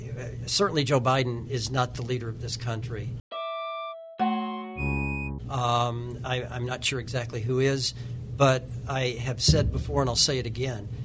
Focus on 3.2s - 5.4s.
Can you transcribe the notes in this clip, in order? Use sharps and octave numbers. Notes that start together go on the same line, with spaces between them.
E5 D6
A3 F#4 C#5 F#5 C6
C#2 D#7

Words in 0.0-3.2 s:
certainly, Joe Biden is not the leader of this country.